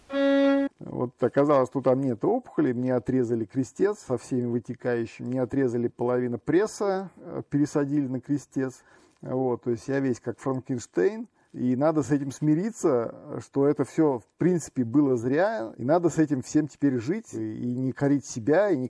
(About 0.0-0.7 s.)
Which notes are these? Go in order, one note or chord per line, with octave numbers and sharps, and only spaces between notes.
C#4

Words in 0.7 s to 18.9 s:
Вот оказалось, что там нет опухоли, мне отрезали крестец со всеми вытекающими, мне отрезали половину пресса, э, пересадили на крестец. Вот, то есть я весь как Франкенштейн, и надо с этим смириться, что это все, в принципе, было зря. И надо с этим всем теперь жить. И не корить себя, и не